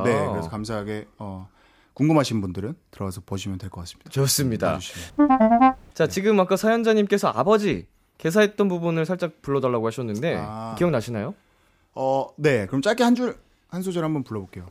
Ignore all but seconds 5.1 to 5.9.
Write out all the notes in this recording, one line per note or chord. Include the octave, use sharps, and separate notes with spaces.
D4
C4
A3
A#3
C4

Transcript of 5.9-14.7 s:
자, 지금 아까 사연자님께서 아버지 개사했던 부분을 살짝 불러달라고 하셨는데, 아. 기억나시나요? 어, 네. 그럼 짧게 한 줄, 한 소절 한번 불러볼게요.